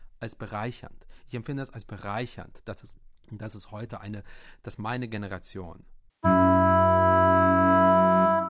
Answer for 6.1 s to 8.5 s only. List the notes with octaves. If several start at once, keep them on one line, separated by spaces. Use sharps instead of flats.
F#2 E4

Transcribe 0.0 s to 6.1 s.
als bereichernd. Ich empfinde es als bereichernd, dass es, dass es heute eine, dass meine Generation,